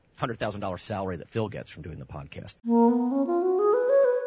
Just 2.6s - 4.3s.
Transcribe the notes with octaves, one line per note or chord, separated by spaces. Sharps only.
A#3
B3
C#4
F4
F#4
G#4
B4
C#5
B4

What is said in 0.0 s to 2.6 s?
hundred thousand dollar salary that Phil gets from doing the podcast.